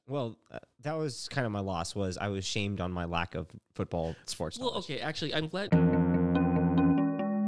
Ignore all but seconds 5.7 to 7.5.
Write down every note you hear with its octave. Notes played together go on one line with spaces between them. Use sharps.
F2 E3
E3
E3
C#4
E3
C#4
G#3
G#3